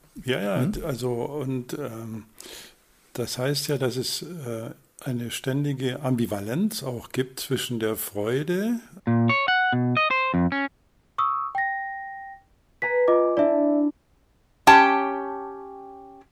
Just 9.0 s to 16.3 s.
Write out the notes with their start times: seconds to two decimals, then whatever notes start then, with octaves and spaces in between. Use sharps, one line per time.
9.07 A#2
9.29 C#5
9.48 F#5
9.72 B2
9.97 D#5
10.11 C5
10.34 F2
10.52 C#4
11.18 C#6 D#6 E6
11.55 G5 A#6
12.82 B4 G#5 A#5 B6
13.08 F4 D#5 D6
13.37 D4 E4 D5 E5
14.67 C#4 G4 G5 A5